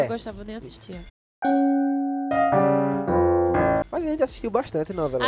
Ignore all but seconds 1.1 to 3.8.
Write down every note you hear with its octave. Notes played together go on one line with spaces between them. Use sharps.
C#4 F#5 G5
D#5 F5
C#3 G3 D5 F#5
F2 F4 B4 C5
A1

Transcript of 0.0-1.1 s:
eu não gostava, eu nem assistia.